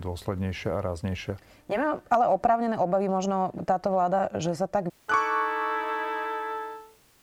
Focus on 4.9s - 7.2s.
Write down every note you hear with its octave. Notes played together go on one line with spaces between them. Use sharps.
D#4 E4 A4 C#6 D6 F#6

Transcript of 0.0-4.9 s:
dôslednejšia a ráznejšia. Nemá ale oprávnené obavy možno táto vláda, že sa tak